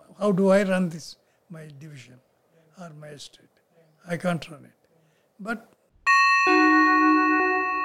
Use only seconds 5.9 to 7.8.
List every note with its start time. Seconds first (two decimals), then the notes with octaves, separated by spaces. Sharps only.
6.07 C#6 A#6 E7
6.47 D#4 F#4